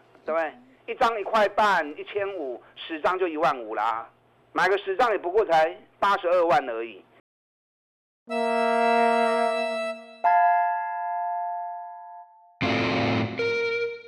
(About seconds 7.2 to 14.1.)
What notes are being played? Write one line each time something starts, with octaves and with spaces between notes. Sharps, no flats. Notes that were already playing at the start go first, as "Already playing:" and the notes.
A#3 E5 E6
F5 A5 B5 G#6
A2 C4 F4 F#4 A4 D5
A#4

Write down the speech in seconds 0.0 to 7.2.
对不对？一张一块半，一千五，十张就一万五啦。买个十张也不过才八十二万而已，